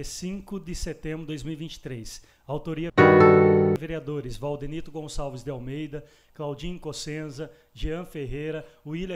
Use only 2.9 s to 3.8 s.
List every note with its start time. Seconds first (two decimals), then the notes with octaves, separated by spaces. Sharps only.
2.98 G2 D#3 G3 F#4
3.20 A4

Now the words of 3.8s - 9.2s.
vereadores Valdenito Gonçalves de Almeida, Claudinho Cossenza, Jean Ferreira, William